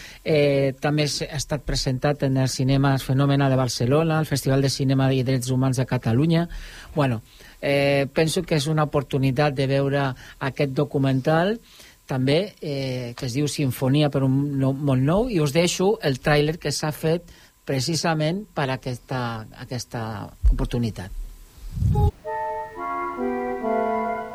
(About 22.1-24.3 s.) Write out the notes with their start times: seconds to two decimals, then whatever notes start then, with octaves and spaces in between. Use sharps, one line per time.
22.24 A4 D#5
22.75 C#4 F4 B5
23.18 B3 G4
23.62 A3 B4 F5 B5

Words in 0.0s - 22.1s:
Eh, també ha estat presentat en el cinema Fenòmena de Barcelona el Festival de Cinema i Drets Humans de Catalunya. Bueno, eh, penso que és una oportunitat de veure aquest documental també eh, que es diu Sinfonia per un no, món nou i us deixo el tràiler que s'ha fet precisament per aquesta, aquesta oportunitat